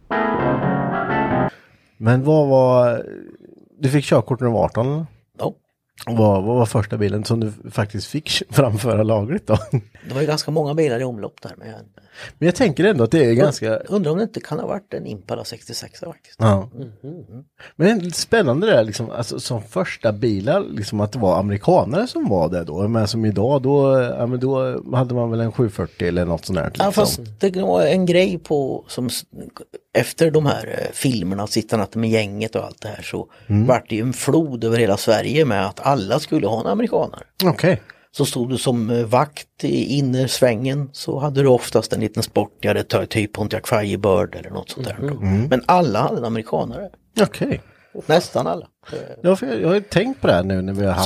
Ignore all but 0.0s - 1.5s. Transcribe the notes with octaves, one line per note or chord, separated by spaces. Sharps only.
A3 B3 E4 G#4 A#4 B4
C#2 B2 C5
D2 C#3 F#3
G4 C#5 E5 F5
C#2 A3 A4 E5 F#5
C2 F3 G#3 B3 C4